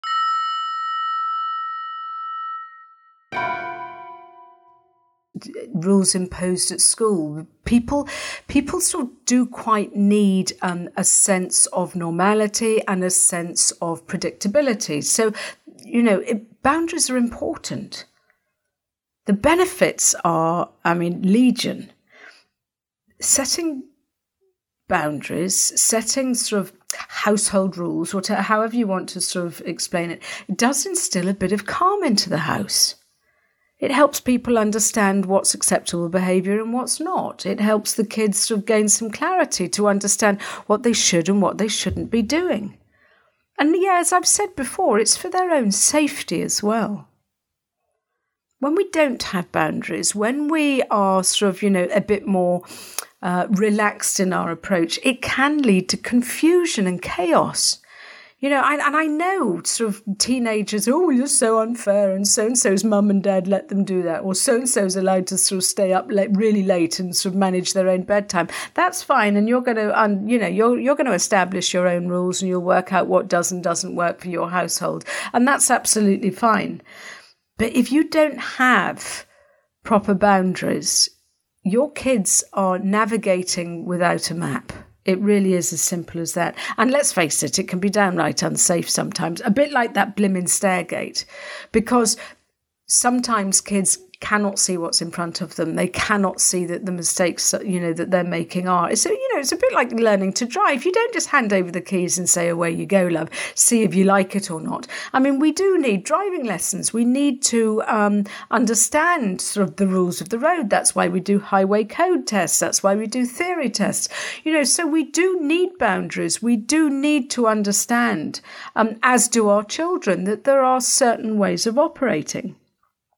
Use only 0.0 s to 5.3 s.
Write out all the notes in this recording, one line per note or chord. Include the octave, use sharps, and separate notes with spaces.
E6 A#6
F4 F#4 G5 B5 C#7 D7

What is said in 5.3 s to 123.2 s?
rules imposed at school. People, people of do quite need um, a sense of normality and a sense of predictability. So, you know, it, boundaries are important. The benefits are, I mean, legion. Setting boundaries, setting sort of household rules, or however you want to sort of explain it, it does instill a bit of calm into the house. It helps people understand what's acceptable behaviour and what's not. It helps the kids sort of gain some clarity to understand what they should and what they shouldn't be doing. And yeah, as I've said before, it's for their own safety as well. When we don't have boundaries, when we are sort of, you know, a bit more uh, relaxed in our approach, it can lead to confusion and chaos. You know, I, and I know sort of teenagers, oh, you're so unfair, and so and so's mum and dad let them do that, or so and so's allowed to sort of stay up late, really late and sort of manage their own bedtime. That's fine, and you're going to, um, you know, you're you're going to establish your own rules, and you'll work out what does and doesn't work for your household, and that's absolutely fine. But if you don't have proper boundaries, your kids are navigating without a map. It really is as simple as that. And let's face it, it can be downright unsafe sometimes, a bit like that blimmin' stairgate, because sometimes kids cannot see what's in front of them. They cannot see that the mistakes, you know, that they're making are. A, you know, it's a bit like learning to drive. You don't just hand over the keys and say, away you go, love. See if you like it or not. I mean, we do need driving lessons. We need to um, understand sort of the rules of the road. That's why we do highway code tests. That's why we do theory tests. You know, so we do need boundaries. We do need to understand, um, as do our children, that there are certain ways of operating.